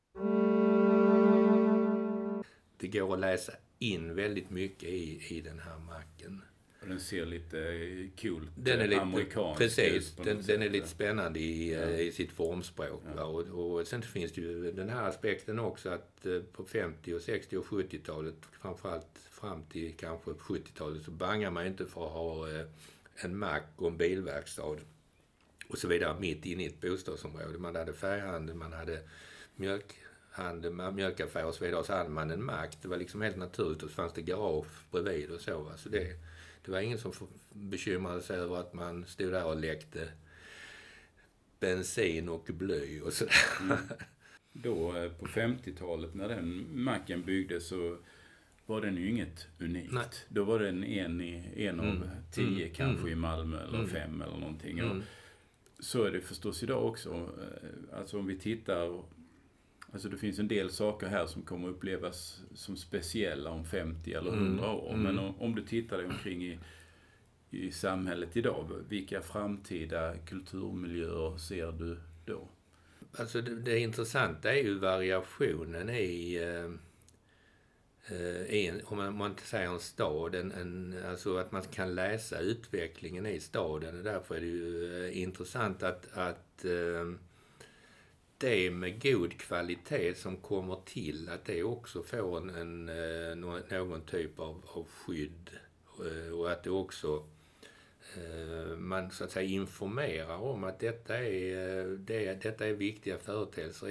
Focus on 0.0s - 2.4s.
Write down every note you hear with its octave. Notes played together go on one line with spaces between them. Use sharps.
G3 A3